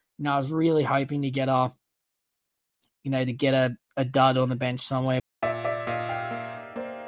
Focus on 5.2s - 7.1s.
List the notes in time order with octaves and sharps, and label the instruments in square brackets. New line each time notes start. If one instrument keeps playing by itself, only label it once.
[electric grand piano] A#2 [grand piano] D5 E5
[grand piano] D5 E5
[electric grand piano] A#2 [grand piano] D#5 F5
[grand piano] F5 G5
[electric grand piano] A#3
[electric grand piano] A#3 [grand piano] C5 D5